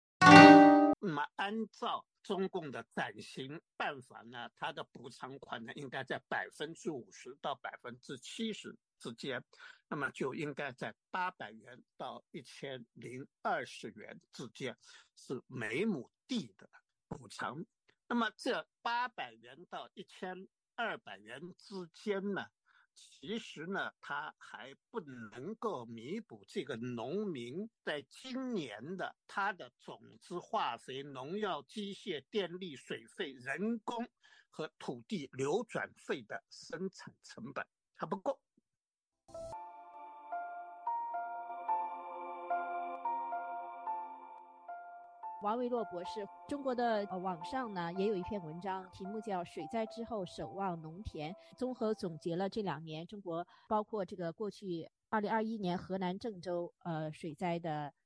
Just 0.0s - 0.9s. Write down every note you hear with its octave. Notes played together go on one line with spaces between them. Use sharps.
D4 D#4 F#4 G4